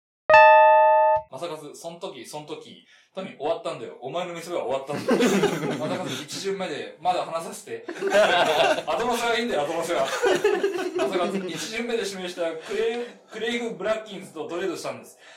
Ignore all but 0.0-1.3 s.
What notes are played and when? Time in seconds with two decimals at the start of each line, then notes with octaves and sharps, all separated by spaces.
0.30 D#5 A5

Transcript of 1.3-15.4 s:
まさかず、そん時、そん時、トミー、終わったんだよ。お前の店は終わったんだよ。まさかず、一巡目で、まだ話させて。後の世はいいんだよ、後の世は。まさかず、一巡目で指名したクレイ、クレイグ・ブラッキンズとトレードしたんです。